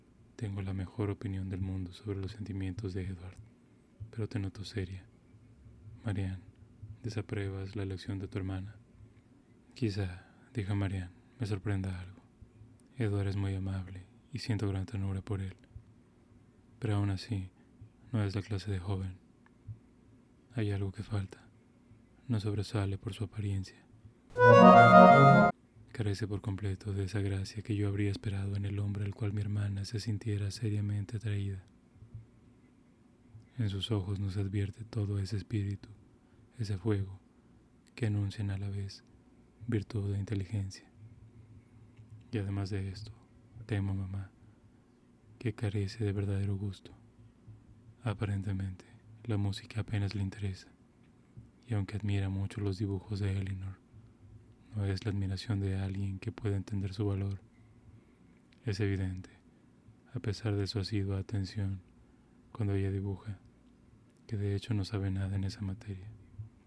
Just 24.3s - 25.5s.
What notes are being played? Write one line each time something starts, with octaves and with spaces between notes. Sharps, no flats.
A#2 B4
C#5
F#3 A#3
D#5
A#2 F5
F#3 A#3 D#5
C#3 F5
F3 G#3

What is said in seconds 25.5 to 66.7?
Carece por completo de esa gracia que yo habría esperado en el hombre al cual mi hermana se sintiera seriamente atraída. En sus ojos nos advierte todo ese espíritu, ese fuego, que anuncian a la vez virtud e inteligencia. Y además de esto, temo, mamá, que carece de verdadero gusto. Aparentemente, la música apenas le interesa, y aunque admira mucho los dibujos de Elinor, no es la admiración de alguien que pueda entender su valor. Es evidente, a pesar de su asidua atención, cuando ella dibuja, que de hecho no sabe nada en esa materia.